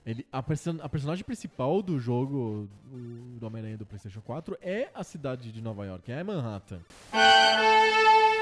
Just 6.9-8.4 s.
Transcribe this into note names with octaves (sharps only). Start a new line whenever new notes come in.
A3 G5 F#6 G6
A4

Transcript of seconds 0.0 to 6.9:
Ele, a, person- a personagem principal do jogo o- do Homem-Aranha do PlayStation 4 é a cidade de Nova York, é Manhattan.